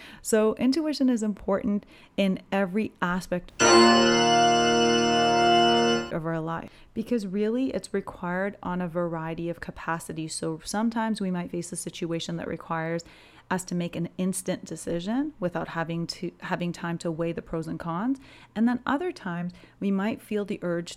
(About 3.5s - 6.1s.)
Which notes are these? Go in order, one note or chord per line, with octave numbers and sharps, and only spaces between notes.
D#2 A#2 F4 F#6 E7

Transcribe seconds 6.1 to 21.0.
of our life because really it's required on a variety of capacities. So, sometimes we might face a situation that requires us to make an instant decision without having to having time to weigh the pros and cons and then other times we might feel the urge